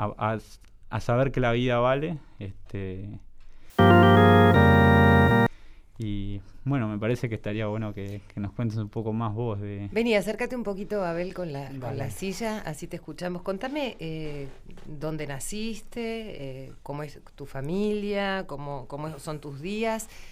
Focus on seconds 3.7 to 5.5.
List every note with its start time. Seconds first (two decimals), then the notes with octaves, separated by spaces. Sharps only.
3.79 G2 F3 A#3 G4
3.90 F4
4.03 G4
4.17 G#4
4.54 F2 C#3 G3 A#3 A#4
5.30 A#2 G3 A#3